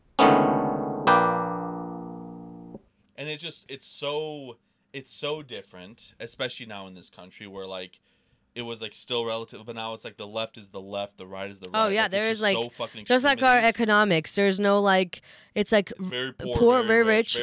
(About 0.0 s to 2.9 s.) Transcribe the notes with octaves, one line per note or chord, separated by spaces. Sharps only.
C#2 D3 D#3 A3 B3 C#4
A#1 A#3 B4 D5 G5